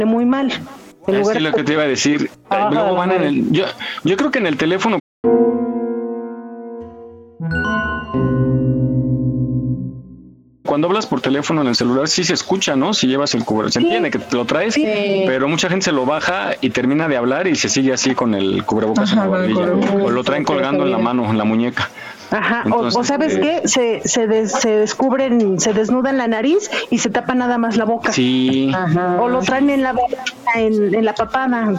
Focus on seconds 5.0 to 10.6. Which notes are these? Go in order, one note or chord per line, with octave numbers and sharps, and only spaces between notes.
A#3 B3 F4
E3
E2 F#6 F7
A3 C6
D#2
B1 C3